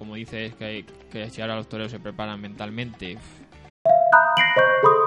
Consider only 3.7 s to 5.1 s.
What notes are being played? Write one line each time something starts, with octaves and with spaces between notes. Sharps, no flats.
E5 F5
A#5 B5 D#6 F#6 G6
A#6 C7 D7 F#7
C5 D#5 C#6 G6
G#4 A4 B5 C6 D#6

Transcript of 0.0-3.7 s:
Como dices, que, hay- que si ahora los toreros se preparan mentalmente, uf,